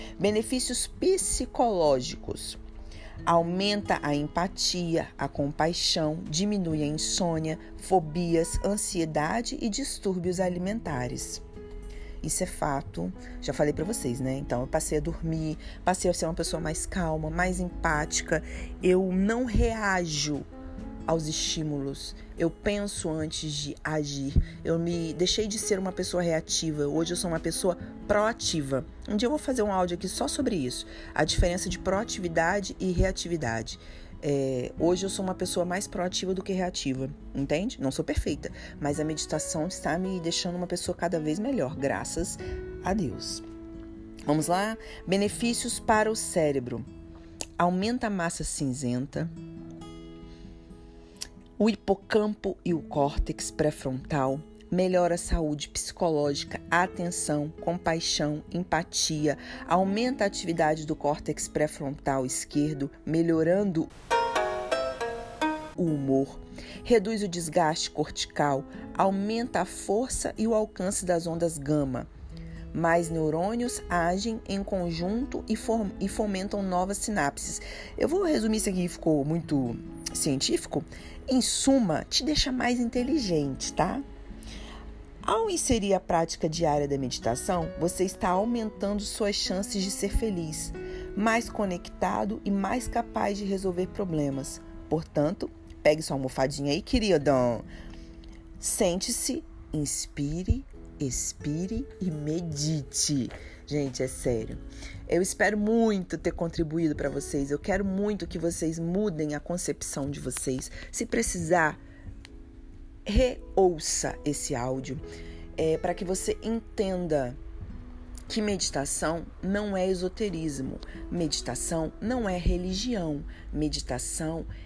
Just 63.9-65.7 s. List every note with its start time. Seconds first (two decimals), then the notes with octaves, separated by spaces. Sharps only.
64.11 A3 C4 A#4
64.35 G#3 F#4
64.72 C4 E5
65.01 A#3
65.41 D#4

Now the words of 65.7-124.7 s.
o humor, reduz o desgaste cortical, aumenta a força e o alcance das ondas gama. Mais neurônios agem em conjunto e, e fomentam novas sinapses. Eu vou resumir isso aqui, ficou muito científico, em suma, te deixa mais inteligente, tá? Ao inserir a prática diária da meditação, você está aumentando suas chances de ser feliz, mais conectado e mais capaz de resolver problemas. Portanto, pegue sua almofadinha aí, queridão. Sente-se, inspire, expire e medite. Gente, é sério. Eu espero muito ter contribuído para vocês. Eu quero muito que vocês mudem a concepção de vocês. Se precisar, reouça esse áudio é, para que você entenda que meditação não é esoterismo, meditação não é religião, meditação